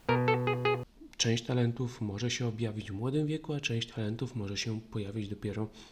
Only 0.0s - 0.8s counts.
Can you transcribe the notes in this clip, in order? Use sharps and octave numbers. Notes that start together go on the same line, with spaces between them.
B2 A#4
A4
G#4
G#4